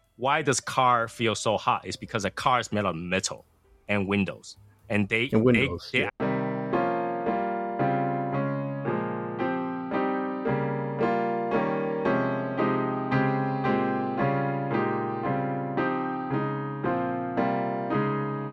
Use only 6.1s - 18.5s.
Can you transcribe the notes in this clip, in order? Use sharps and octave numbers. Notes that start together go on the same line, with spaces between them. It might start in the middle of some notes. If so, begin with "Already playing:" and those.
C3 D#3 G3
F3 A#3 C#4 F4
G3 A#3 F4
C#3 G3 C4 F4
C#3 G#3 C#4
A#2 F3 G#3
F3 C4 G4
G3 C4 D#4 G4
C#3 G3 A#3
G3 A#3 F4
D#3 G3 A#3 C#4
C3 F3 G#3 C#4
C3 F3 G#3 D#4 G4
C#3 G#3 C4 G4
A#2 G#3 C4 G4
C#3 G3 C#4 F4
A#2 G#3 D#4 G4
C#3 G3 C4 F4
F3 C4 D#4 G4
C#3 G#3 D#4
A#2 F3 C4 F4
C3 G3 A#3 F4
C#3 G#3 D#4